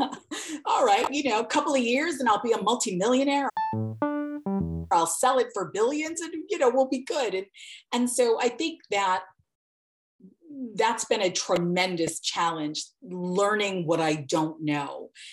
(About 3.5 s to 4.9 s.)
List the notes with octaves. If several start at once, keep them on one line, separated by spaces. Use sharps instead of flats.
A5
A2
D4
G3
E2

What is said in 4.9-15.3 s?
I'll sell it for billions and, you know, we'll be good. And, and so I think that that's been a tremendous challenge learning what I don't know.